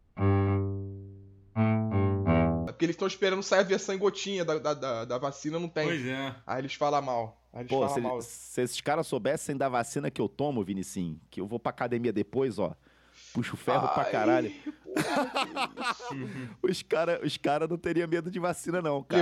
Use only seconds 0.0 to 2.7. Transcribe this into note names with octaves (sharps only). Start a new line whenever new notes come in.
G2
A2
G2
E2